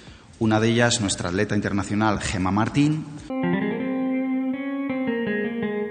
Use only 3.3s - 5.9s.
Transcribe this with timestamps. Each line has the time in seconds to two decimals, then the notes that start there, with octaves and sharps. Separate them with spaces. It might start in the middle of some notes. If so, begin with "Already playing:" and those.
Already playing: C4
3.43 F3
3.53 G3
3.61 G#3
3.71 A#3
3.80 C4
4.54 C#4
4.90 C4
5.07 A#3
5.27 G#3
5.44 A#3
5.63 G#3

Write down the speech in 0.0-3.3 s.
una de ellas nuestra atleta internacional Gema Martín